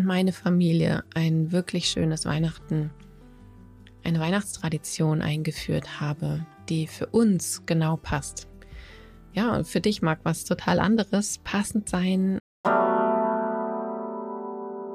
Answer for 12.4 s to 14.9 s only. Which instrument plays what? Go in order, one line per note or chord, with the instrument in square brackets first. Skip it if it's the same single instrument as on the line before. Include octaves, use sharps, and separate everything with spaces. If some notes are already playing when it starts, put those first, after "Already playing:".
[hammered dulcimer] F#3 G3 A3 B3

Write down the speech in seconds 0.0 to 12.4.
meine Familie ein wirklich schönes Weihnachten, eine Weihnachtstradition eingeführt habe, die für uns genau passt. Ja, und für dich mag was total anderes passend sein